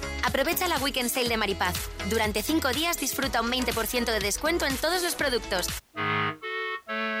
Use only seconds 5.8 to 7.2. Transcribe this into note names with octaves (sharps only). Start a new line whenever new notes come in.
G#2 D#3 A3 G#4
F#4 A4
A3 A4 C#5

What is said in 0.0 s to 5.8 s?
Aprovecha la Weekend Sale de Maripaz. Durante 5 días disfruta un 20% de descuento en todos los productos.